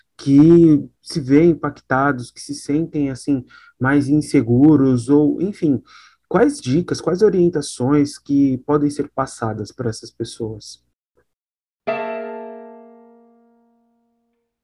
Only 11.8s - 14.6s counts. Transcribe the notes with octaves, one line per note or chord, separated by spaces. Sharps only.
A#3 G#4 E5 A5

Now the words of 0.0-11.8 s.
que se veem impactados, que se sentem assim mais inseguros ou, enfim, quais dicas, quais orientações que podem ser passadas para essas pessoas?